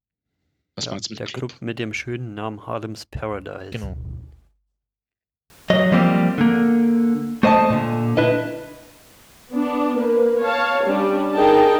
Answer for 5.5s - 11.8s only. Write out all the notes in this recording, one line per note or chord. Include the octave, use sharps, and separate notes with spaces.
F#3 D#5
F3 G3 A#3 C4 G4
D3 A#3
A3 C5 D#5 G#5 A5
A#2 D3
D4 E4 B4 D#5
B3 D4
A#3 B4
C#5 F5 A5
G3 C#4 D4
D#4 G#4 A#4 G5 A5